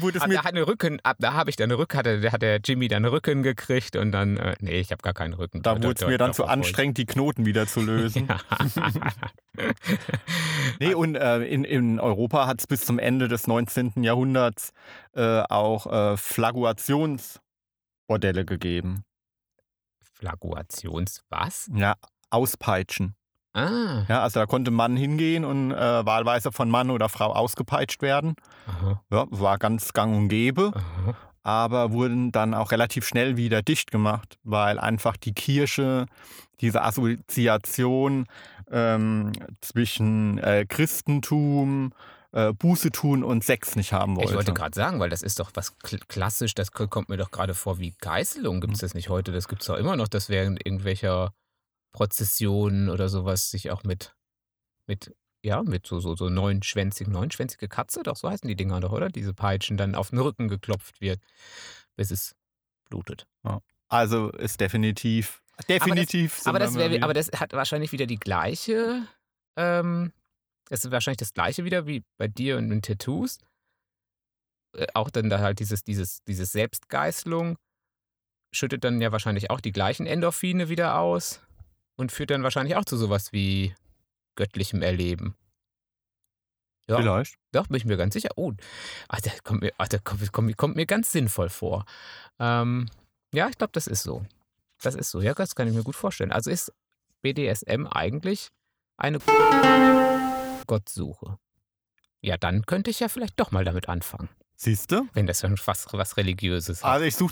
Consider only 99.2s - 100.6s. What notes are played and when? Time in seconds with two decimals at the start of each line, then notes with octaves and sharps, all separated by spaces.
99.28 A4
99.40 A#4
99.51 C#4
99.63 C4